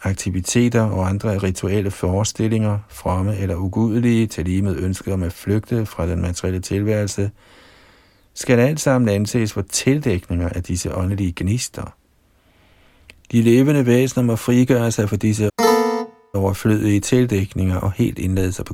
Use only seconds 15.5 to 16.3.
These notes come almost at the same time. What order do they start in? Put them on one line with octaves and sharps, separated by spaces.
A#3 A4 B3